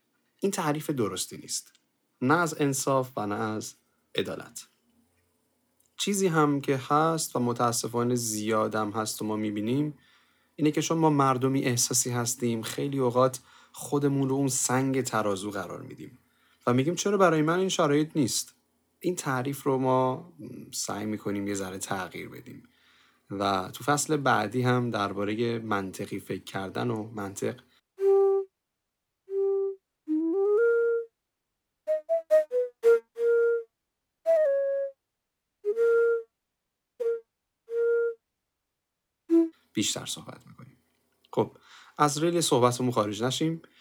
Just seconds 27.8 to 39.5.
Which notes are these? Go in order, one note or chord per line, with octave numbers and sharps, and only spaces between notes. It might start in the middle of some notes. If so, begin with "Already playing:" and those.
G4
G4
D#4
E4
G4
G#4
A#4
D#5
E5
D#5
B4
A#4
A#4
E5
D#5
C#5
G#4
A#4
B4
A#4
A#4
E4